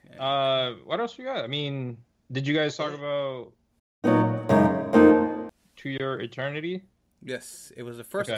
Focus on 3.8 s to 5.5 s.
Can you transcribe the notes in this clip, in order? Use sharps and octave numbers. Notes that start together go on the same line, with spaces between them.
A#2 F#3 B3 D#4
F#2 C#3 G#3 D#4
F2 F3 A#3 D#4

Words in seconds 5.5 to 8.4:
To Your Eternity? Yes, it was the first okay.